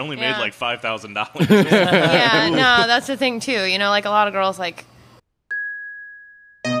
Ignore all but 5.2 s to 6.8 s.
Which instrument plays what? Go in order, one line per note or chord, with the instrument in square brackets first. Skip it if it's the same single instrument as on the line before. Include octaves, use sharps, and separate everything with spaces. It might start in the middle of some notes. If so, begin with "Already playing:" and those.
[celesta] G#6
[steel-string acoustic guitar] D2 B2 [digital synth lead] D#5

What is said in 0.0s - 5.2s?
I only made like five thousand dollars. yeah, no, that's the thing too. You know, like a lot of girls, like